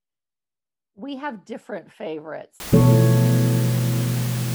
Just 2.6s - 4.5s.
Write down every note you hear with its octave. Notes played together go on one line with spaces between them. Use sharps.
B2 E3 F3 A3 A4 C#5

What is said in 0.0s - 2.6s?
We have different favorites.